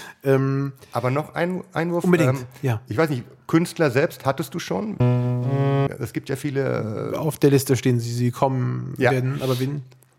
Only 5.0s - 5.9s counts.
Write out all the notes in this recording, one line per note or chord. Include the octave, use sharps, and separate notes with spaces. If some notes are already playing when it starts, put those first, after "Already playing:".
Already playing: B2
C#3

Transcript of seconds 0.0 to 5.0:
Ähm, Aber noch ein Einwurf. Unbedingt, ähm, ja. Ich weiß nicht, Künstler selbst hattest du schon?